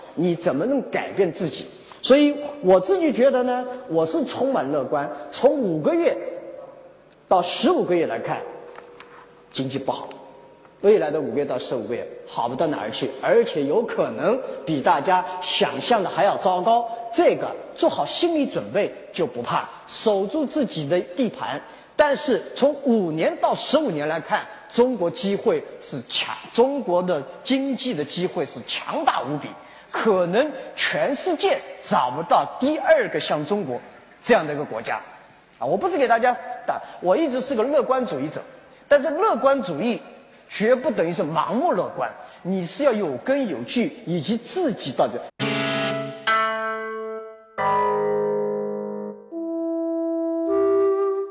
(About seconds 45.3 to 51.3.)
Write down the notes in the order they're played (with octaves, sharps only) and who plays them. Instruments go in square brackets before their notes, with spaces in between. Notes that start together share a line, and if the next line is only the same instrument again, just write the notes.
[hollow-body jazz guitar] C#3 A3 [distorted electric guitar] G#3 G4 [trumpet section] B4 E5
[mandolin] A3
[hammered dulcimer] G#2 D#3 D5 B5
[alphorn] E4
[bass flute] G4